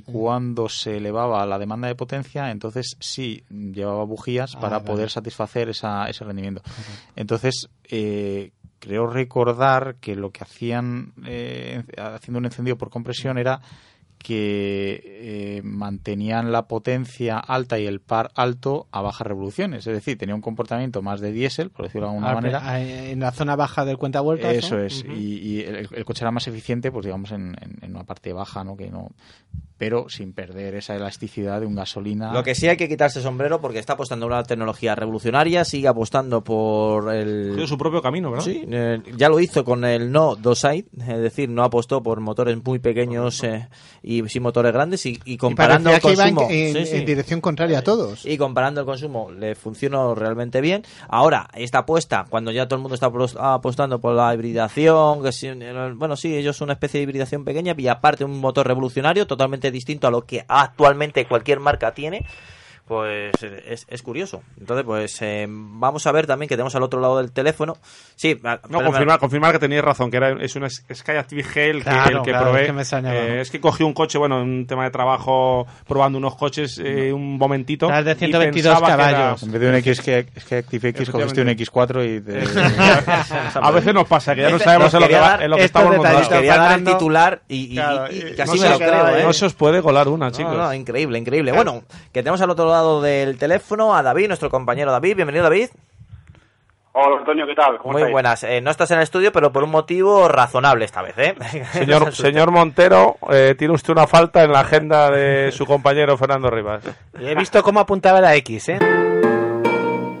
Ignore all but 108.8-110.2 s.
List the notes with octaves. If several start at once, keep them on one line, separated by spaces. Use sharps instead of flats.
F3 A4
A#2
B1 A#4